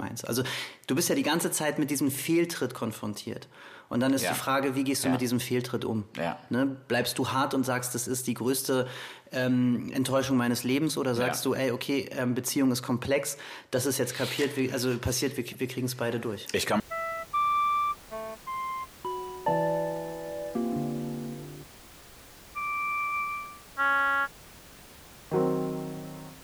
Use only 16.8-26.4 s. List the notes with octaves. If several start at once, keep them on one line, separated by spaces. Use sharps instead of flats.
E5
D6
A3
C6
F#4 B5
E3 D5 A5
A#3 C4 F4 G4
D3 D4
D6
C#4
D#3 F#3 C4